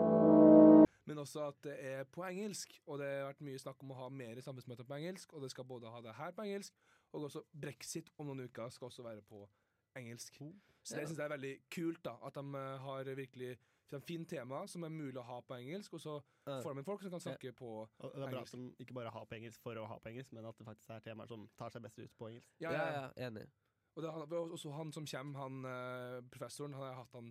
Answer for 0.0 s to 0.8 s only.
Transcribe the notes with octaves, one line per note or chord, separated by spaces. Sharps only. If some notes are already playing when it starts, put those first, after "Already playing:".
Already playing: G2 E3 A3
D#4 D#5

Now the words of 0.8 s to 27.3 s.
Men også at det er på engelsk. Og det har vært mye snakk om å ha mer samfunnsmøter på engelsk. Og det skal både ha det her på engelsk, og også brexit om noen uker skal også være på engelsk. Så det syns jeg er veldig kult, da. At de eh, har virkelig et fint tema som er mulig å ha på engelsk, og så får de inn folk som kan snakke på Og det er bra Engelsk. at de ikke bare har på engelsk for å ha på engelsk, men at det faktisk er temaer som tar seg best ut på engelsk. Ja, Ja, ja. enig. Og det er han- også han som kommer, han eh, professoren, han har hatt han